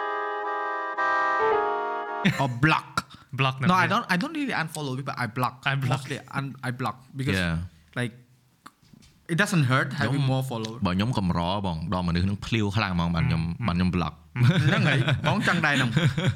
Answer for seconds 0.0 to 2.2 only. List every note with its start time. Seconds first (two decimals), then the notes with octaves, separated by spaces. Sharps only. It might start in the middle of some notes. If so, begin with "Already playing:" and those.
Already playing: E4 G4 G#4 C5 D#5
0.43 E4 G4 C5 D#5
0.97 E4 G4 C5 D#5
1.40 A4
1.51 A#3 D#4 F#4 G#4 A#4
2.05 A#3 D#4 F#4 A#4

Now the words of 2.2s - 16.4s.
or block block them no I yeah. don't I don't really unfollow people I block I block. mostly un, I block because Yeah. like it doesn't hurt having more followers បើខ្ញុំកម្របងដល់មនុស្សហ្នឹងភ្លាវខ្លាំងហ្មងបានខ្ញុំបានខ្ញុំ block ហ្នឹងហើយបងចង់ដែរហ្នឹង